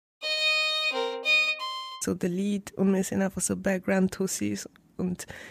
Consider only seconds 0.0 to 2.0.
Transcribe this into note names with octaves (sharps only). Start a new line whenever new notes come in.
D#5 D#6
C4 A#4
D#5 D#6
C6